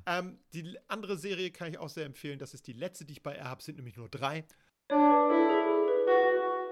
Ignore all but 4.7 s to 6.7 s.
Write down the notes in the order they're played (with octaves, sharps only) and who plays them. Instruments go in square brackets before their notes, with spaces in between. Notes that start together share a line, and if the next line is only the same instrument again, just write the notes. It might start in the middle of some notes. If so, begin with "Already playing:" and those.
[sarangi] D4 [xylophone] C#5
[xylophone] B4
[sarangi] E4 [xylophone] A4
[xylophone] G#4
B4
[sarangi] F#4 [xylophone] B4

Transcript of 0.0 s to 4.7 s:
Ähm, die andere Serie kann ich auch sehr empfehlen. Das ist die letzte, die ich bei R habe. Sind nämlich nur drei.